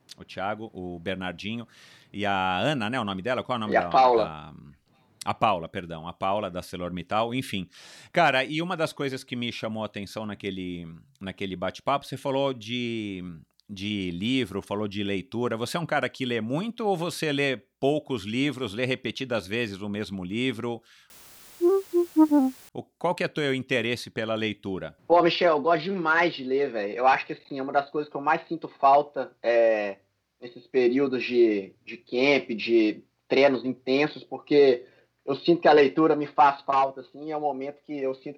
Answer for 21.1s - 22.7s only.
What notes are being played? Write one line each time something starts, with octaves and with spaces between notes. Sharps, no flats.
F4
G4
F4
D#4
D4
C4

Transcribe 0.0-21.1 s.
o Thiago, o Bernardinho e a Ana, né? O nome dela? Qual é o nome e dela? A Paula. A, a Paula, perdão, a Paula da ArcelorMittal, enfim. Cara, e uma das coisas que me chamou a atenção naquele, naquele bate-papo, você falou de, de livro, falou de leitura. Você é um cara que lê muito ou você lê poucos livros, lê repetidas vezes o mesmo livro?